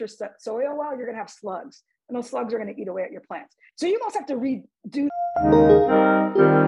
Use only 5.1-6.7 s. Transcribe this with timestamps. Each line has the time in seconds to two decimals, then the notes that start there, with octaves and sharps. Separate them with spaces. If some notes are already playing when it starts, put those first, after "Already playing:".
Already playing: F5
5.36 D#2 C#3 G#3 D#4 F5
5.52 A#4
5.69 G#4
5.86 G3 C4 D#4 A#4
6.35 D#3 G3 C4 F4 G4 A#4